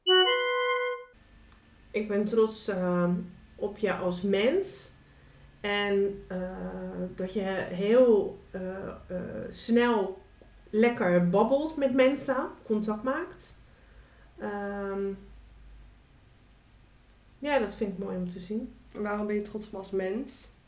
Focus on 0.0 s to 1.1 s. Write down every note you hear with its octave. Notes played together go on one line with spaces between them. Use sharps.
F#4 F#7
B4 C6